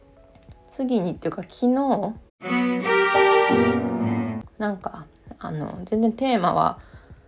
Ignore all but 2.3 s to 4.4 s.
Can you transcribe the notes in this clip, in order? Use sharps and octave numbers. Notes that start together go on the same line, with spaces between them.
F#3 B3
G4 A#4
D5 G5 A5
F#2 A#2 B3
A2